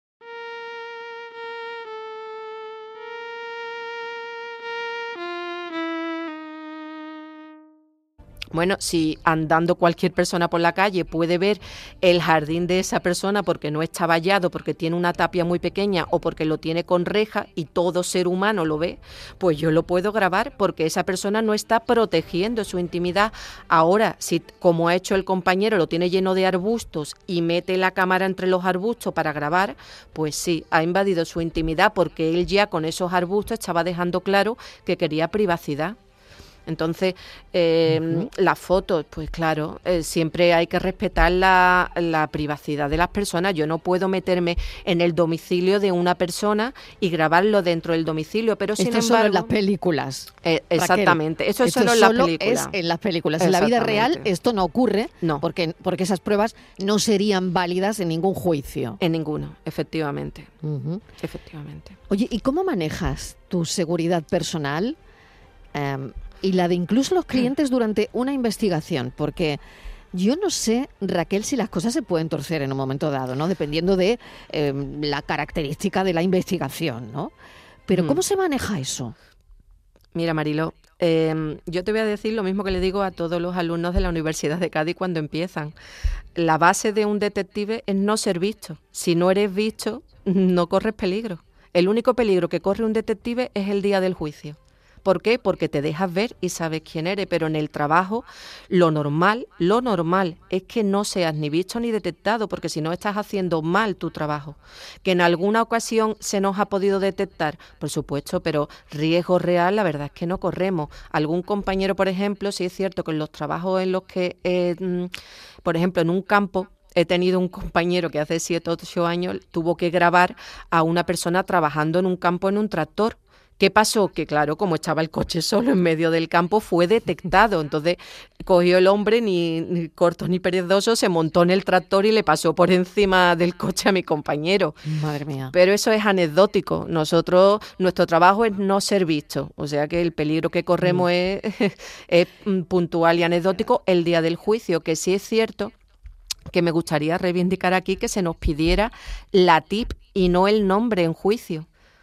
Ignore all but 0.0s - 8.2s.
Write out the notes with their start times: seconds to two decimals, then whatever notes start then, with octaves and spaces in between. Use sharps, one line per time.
0.24 A#4
1.34 A#4
1.88 A4
2.98 A#4
4.63 A#4
5.18 F4
5.73 E4
6.28 D#4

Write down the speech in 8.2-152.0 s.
bueno, si andando cualquier persona por la calle puede ver el jardín de esa persona porque no está vallado, porque tiene una tapia muy pequeña o porque lo tiene con reja y todo ser humano lo ve, pues yo lo puedo grabar porque esa persona no está protegiendo su intimidad. Ahora, si como ha hecho el compañero lo tiene lleno de arbustos y mete la cámara entre los arbustos para grabar, pues sí, ha invadido su intimidad porque él ya con esos arbustos estaba dejando claro que quería privacidad. Entonces, em, las fotos, pues claro, eh, siempre hay que respetar la, privacidad de las personas. Yo no puedo meterme en el domicilio de una persona y grabarlo dentro del domicilio, pero sin embargo... Solo en las películas. Eh, exactamente, eso es solo, en las películas. Es en las películas. En la vida real esto no ocurre, no. Porque, porque esas pruebas no serían válidas en ningún juicio. En ninguno, efectivamente. Efectivamente. Oye, ¿y cómo manejas tu seguridad personal? Em, y la de incluso los clientes durante una investigación, porque yo no sé, Raquel, si las cosas se pueden torcer en un momento dado, ¿no? Dependiendo de em, la característica de la investigación, ¿no? Pero ¿cómo mm. se maneja eso? Mira, Marilo, em, yo te voy a decir lo mismo que le digo a todos los alumnos de la Universidad de Cádiz cuando empiezan. La base de un detective es no ser visto. Si no eres visto, no corres peligro. El único peligro que corre un detective es el día del juicio. ¿Por qué? Porque te dejas ver y sabes quién eres, pero en el trabajo lo normal, lo normal es que no seas ni visto ni detectado, porque si no estás haciendo mal tu trabajo. Que en alguna ocasión se nos ha podido detectar, por supuesto, pero riesgo real la verdad es que no corremos. Algún compañero, por ejemplo, sí es cierto que en los trabajos en los que, eh, mm, por ejemplo, en un campo he tenido un compañero que hace 7 o 8 años tuvo que grabar a una persona trabajando en un campo en un tractor ¿Qué pasó? Que claro, como estaba el coche solo en medio del campo, fue detectado. Entonces cogió el hombre, ni, corto ni perezoso, se montó en el tractor y le pasó por encima del coche a mi compañero. Madre mía. Pero eso es anecdótico. Nosotros, nuestro trabajo es no ser visto. O sea que el peligro que corremos mm. es, es puntual y anecdótico el día del juicio, que sí es cierto que me gustaría reivindicar aquí que se nos pidiera la tip y no el nombre en juicio